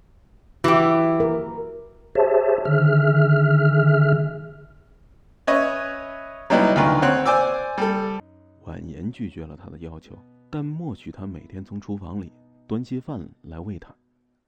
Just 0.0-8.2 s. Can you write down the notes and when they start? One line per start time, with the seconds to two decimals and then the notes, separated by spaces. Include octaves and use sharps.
0.64 E3 F#4 G4
1.20 A#4
2.15 G4 G#4 C5 C#5 E5 A5
2.65 D3 D#3 G#4 E5 F6
5.47 C#4 B4 C#5 D#5 E5
6.50 F#3 G3 B3 D#4 E4
6.76 D2 D#3 F4 B4
7.02 C4 C#5 F#5 C6 F#6
7.26 C5 D5 G#5 D6 E6
7.78 G3 A4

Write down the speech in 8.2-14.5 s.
婉言拒绝了他的要求，但默许他每天从厨房里端些饭来喂它。